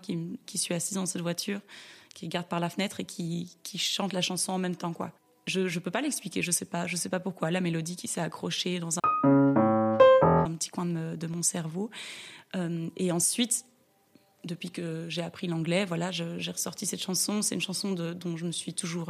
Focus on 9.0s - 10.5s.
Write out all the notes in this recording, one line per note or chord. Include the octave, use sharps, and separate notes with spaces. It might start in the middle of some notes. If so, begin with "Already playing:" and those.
D#6
C#3
A2
C5
E1